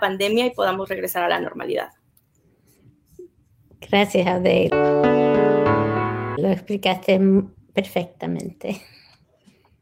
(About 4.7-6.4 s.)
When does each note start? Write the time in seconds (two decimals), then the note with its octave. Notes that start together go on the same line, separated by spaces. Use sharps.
4.72 D3 F#4
5.04 B3
5.34 G#3
5.66 A2
5.96 F#4